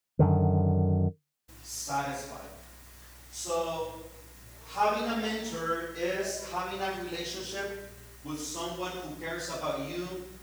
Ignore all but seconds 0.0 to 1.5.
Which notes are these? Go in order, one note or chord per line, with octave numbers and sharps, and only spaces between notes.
F#2 D3 D#3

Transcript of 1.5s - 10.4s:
satisfied. So having a mentor is having a relationship with someone who cares about you,